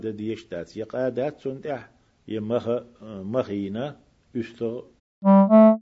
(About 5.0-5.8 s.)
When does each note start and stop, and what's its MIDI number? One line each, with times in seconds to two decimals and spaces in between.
5.25 5.43 55
5.50 5.70 57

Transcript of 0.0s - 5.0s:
دديشتات يقادات سنتح يمخ مخينا استو